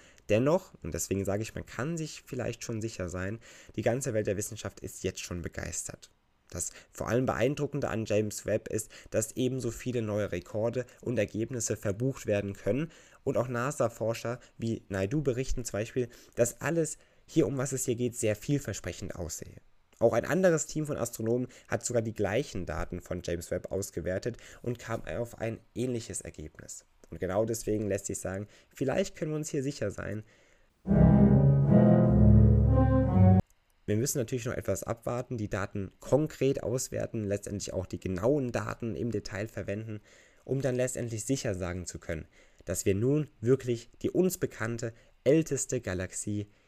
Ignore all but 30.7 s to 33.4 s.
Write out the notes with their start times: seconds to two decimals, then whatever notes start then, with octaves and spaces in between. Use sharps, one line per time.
30.90 F1 C2 E3 G3 G#3
31.29 C#3
31.66 B2 E3 F3 G#3
32.05 C#2 A2
32.67 C4
33.06 G2 A#2 F#3